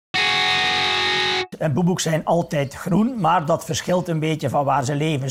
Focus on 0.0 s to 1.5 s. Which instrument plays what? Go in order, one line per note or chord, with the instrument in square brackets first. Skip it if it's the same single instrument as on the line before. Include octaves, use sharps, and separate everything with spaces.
[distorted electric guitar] F#4 G#4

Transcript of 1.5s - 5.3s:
En boeboeks zijn altijd groen, maar dat verschilt een beetje van waar ze leven.